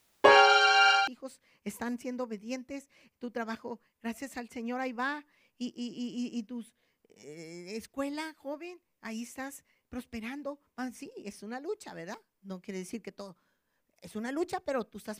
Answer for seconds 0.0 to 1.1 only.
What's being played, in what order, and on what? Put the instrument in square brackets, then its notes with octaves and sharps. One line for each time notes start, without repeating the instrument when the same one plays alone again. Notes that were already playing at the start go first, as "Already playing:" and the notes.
[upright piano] G#4 C#5 A#5 [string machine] G5 F6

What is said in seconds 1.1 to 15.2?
hijos están siendo obedientes, tu trabajo, gracias al Señor, ahí va, y, y, y, tu eh, escuela, joven, ahí estás prosperando. Ah, sí, es una lucha, ¿verdad? No quiere decir que todo. Es una lucha, pero tú estás